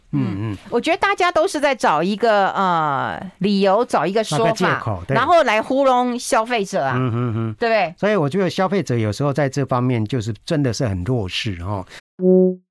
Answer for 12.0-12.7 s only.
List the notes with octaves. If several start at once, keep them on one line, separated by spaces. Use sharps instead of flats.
F#3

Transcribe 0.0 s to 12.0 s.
嗯嗯，我觉得大家都是在找一个呃理由，找一个说法，然后来糊弄消费者啊。嗯嗯嗯，对不对？所以我觉得消费者有时候在这方面就是真的是很弱势哦。